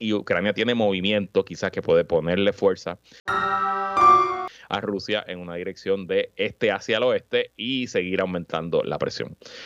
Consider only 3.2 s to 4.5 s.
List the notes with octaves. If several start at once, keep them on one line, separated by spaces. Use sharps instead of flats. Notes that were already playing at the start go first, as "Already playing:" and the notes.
G3 G4 E6 F6 A#6
F4 F#4 C#6 D6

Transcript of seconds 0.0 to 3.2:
Y Ucrania tiene movimiento, quizás que puede ponerle fuerza